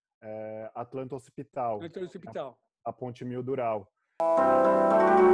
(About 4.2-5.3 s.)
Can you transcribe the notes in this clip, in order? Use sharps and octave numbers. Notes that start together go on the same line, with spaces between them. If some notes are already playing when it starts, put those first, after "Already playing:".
Already playing: E3
G2 C4
G2 E4
A3 G4
F#4
G4
F#3 F#4